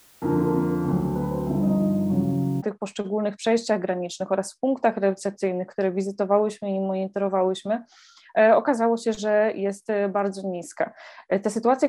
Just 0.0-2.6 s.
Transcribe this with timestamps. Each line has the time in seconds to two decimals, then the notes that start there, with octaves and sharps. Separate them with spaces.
0.22 F2 D3 F3 A#3 A#4
0.37 A#3 A#4
0.53 A#3 A#4
0.84 D2 D3 F#3
1.16 B3 B4
1.31 C4 C5
1.46 G1 G2 D3 F3 E4 E5
1.63 D#4 D#5
2.09 E2 C#3 F#3 C#4 C#5